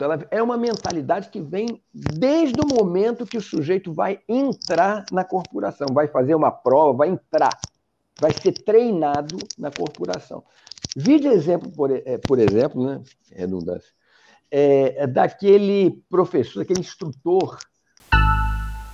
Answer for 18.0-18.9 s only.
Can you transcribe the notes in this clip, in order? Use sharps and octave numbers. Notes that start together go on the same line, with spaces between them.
G#1 A5 E6 F#6